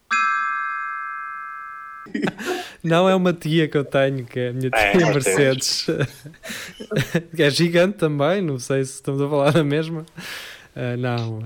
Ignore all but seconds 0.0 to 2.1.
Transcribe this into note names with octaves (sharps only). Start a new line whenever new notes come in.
D6 E6 G6 G#6 C7 D#7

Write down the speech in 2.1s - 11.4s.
Não é uma tia que eu tenho, que é a minha É, tia uma Mercedes. é gigante também, não sei se estamos a falar da mesma. Ah, não.